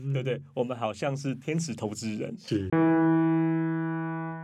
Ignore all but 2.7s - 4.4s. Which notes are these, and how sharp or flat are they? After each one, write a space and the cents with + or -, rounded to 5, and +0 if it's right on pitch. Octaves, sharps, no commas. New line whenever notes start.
E3 -25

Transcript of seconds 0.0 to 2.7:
对不对？我们好像是天使投资人。是。